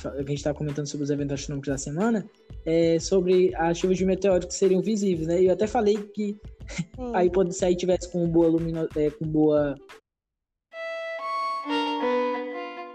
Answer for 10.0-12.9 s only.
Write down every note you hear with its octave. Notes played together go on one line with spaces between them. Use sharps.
E5
C#6
D4 A#4
B3
F4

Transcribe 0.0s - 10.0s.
A gente estava comentando sobre os eventos astronômicos da semana, é, sobre as chuvas de meteoros que seriam visíveis, né? E eu até falei que aí pode, se aí tivesse com boa lumino, é, com boa.